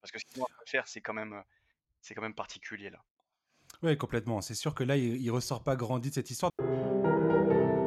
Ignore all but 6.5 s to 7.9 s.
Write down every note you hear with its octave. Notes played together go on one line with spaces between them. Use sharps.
C3 G#4
G3
E3 A#4
B4
G3 A#4
C3 A4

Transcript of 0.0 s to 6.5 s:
Parce que ce qu'il doit faire, c'est quand même, c'est quand même particulier là. Oui, complètement. C'est sûr que là, il, ne ressort pas grandi de cette histoire.